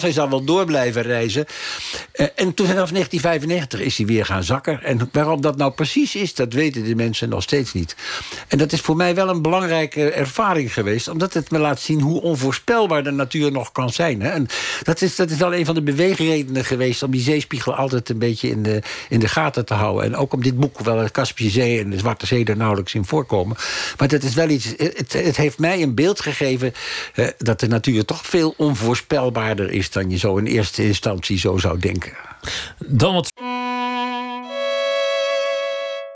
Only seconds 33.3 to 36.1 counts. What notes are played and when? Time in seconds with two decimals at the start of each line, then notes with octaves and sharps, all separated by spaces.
33.40 B3
34.49 C#5 E5